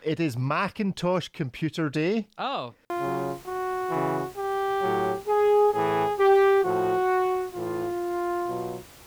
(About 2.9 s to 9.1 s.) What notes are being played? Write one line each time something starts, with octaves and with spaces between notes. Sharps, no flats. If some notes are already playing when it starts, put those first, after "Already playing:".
Already playing: F4
C#3 F#3
F#4
C#3 E3
G4
A2 F#3
G#4
A2 E3 G#4
G4
A2 F3 F#4
A2 E3 F4
B2 F#3